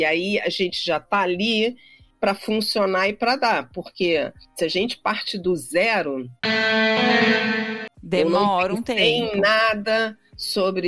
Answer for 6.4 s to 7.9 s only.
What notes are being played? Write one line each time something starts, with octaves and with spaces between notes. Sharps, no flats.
A3
B3
A#3
A3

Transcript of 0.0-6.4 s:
aí a gente já está ali para funcionar e para dar. Porque se a gente parte do zero,